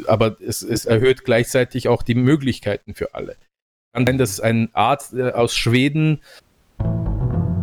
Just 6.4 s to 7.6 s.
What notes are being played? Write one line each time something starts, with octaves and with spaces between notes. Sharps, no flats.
A2 E3
G#1
A1 B2
F#2 E3 F3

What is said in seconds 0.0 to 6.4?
aber es, es erhöht gleichzeitig auch die Möglichkeiten für alle. Kann sein, dass ein Arzt aus Schweden